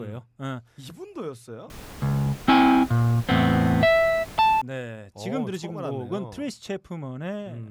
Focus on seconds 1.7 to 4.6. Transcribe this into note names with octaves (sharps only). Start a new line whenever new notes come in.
C#2
C4 E4 G#5
A#2
E2 A2 B3 C4
E5
A5